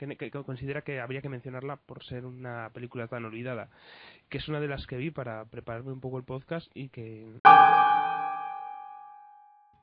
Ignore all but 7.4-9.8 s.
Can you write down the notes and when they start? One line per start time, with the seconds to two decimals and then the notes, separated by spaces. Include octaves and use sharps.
7.45 G5 G#5 D6